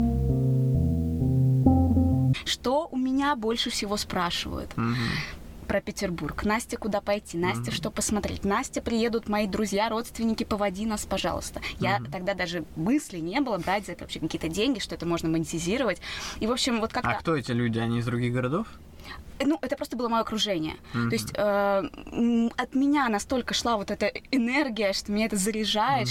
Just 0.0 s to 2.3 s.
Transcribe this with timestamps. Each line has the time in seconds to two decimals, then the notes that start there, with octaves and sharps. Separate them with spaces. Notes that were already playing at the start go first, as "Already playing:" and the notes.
Already playing: C2 A#3
0.29 C3
0.74 E2
1.20 C3
1.65 F2 C4
1.90 A#3
1.96 C4
2.12 C3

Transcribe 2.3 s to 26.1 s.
Что у меня больше всего спрашивают? Мгм. Про Петербург. Настя, куда пойти? Настя, Мгм. что посмотреть? Настя, приедут мои друзья, родственники, поводи нас, пожалуйста. Я Мгм. тогда даже мысли не было брать за это вообще какие-то деньги, что это можно монетизировать. И, в общем, вот как-то... А кто эти люди? Они из других городов? Ну, это просто было мое окружение. Mm-hmm. То есть э, от меня настолько шла вот эта энергия, что меня это заряжает, mm-hmm.